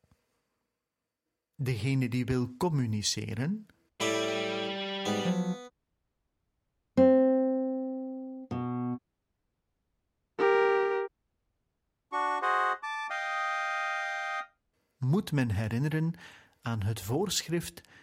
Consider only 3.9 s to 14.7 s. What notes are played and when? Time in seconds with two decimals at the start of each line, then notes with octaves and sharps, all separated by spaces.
4.00 A2 G3 E4 D5
5.06 G#2 B3 G#4 G#5
5.25 F3 F#3
6.97 C4
8.51 B2
10.38 G4 A#4
12.12 D4 F#4 C#6
12.42 F#4 G#4 C5 D#5 F#5
12.83 A5 D6
13.10 D#5 F5 G5 D#6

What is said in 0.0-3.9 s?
Degene die wil communiceren,